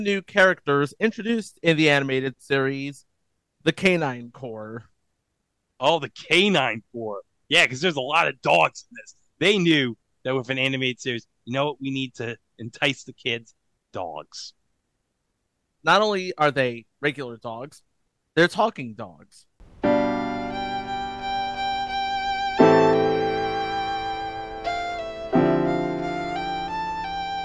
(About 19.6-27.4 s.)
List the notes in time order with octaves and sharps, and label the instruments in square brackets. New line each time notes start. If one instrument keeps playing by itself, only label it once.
[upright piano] B2 G3 D4 G4 [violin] F5
[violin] G5
G5
G5
G5
G5
[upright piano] A2 E3 A3 C4 G4 [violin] A5
[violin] G5
F5
E5
[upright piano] D3 F3 C4 E4 G4 [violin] E5
[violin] F5
F5
G5
A5
G5